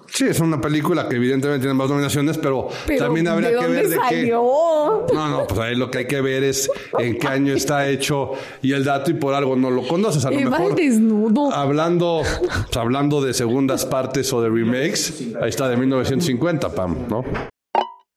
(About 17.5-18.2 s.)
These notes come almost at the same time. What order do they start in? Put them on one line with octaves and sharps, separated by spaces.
A#5 G#5 B5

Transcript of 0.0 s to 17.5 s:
Sí, es una película que evidentemente tiene más nominaciones, pero, Pero también habría ¿de que ver de qué. salió? No, no, pues ahí lo que hay que ver es en qué año está hecho y el dato y por algo no lo conoces. A lo mejor desnudo. hablando, pues, hablando de segundas partes o de remakes, ahí está de 1950, Pam, ¿no?